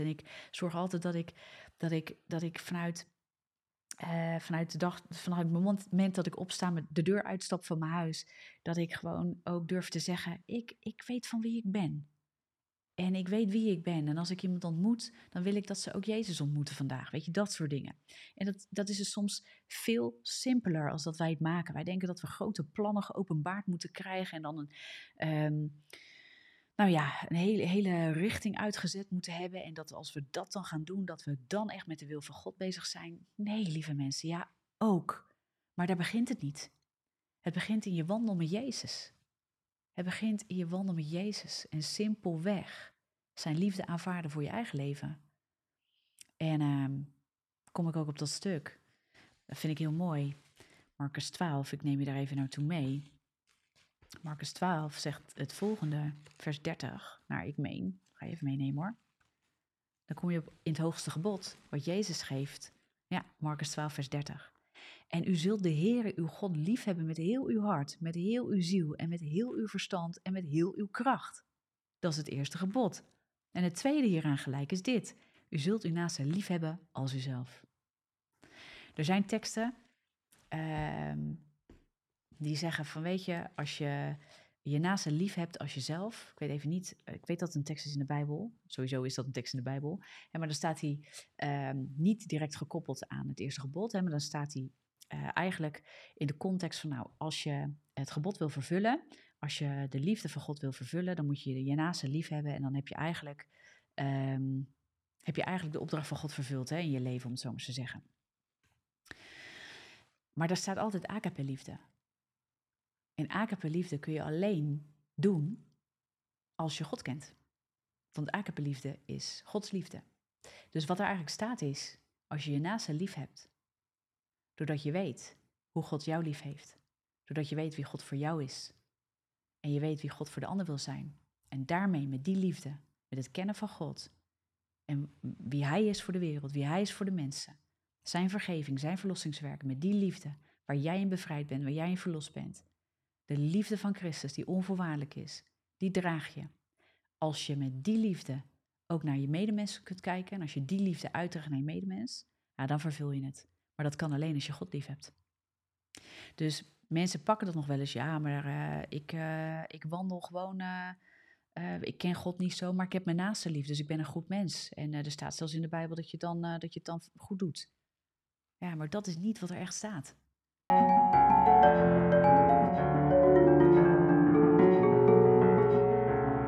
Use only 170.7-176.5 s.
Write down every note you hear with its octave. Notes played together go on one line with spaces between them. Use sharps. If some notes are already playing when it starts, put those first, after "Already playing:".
Already playing: F#3 G#5
F#3
G#5
F#3
C#2 G#5
F#3 A5
A3 F#5
F2 D5
F1
F2
F1 D5
G#5
C#3
G#5
F1 F5
F#3
D2
D3
D2 C#5
D3 F#4
F4
D3 D4
F3 F4
A1
D4
A1
A1 D4
A2
A4
F3
F#3 F#4
B2
G#4
B1
F#3 A4
B2
B1
F#3 G#4
F#3
A3
C#2
C#3